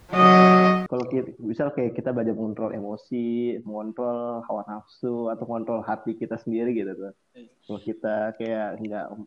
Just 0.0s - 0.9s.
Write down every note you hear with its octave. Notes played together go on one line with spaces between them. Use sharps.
F#3 D#5